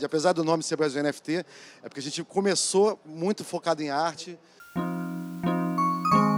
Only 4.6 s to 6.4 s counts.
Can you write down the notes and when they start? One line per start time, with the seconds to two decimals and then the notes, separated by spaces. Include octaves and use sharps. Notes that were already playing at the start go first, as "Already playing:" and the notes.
Already playing: F6
4.76 F3 C4 D#4
5.43 F3 C4 D#4
5.78 C#6
6.05 D#6
6.11 D#3 G#3 C4 C#6